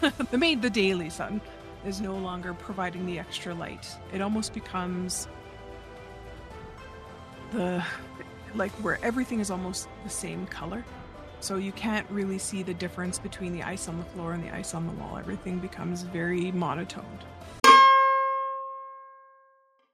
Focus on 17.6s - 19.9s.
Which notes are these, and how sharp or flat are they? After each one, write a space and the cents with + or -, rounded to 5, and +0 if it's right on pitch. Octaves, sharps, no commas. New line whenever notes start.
C5 +45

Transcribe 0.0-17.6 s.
the main the daily sun is no longer providing the extra light. It almost becomes the like where everything is almost the same color. So you can't really see the difference between the ice on the floor and the ice on the wall. Everything becomes very monotoned.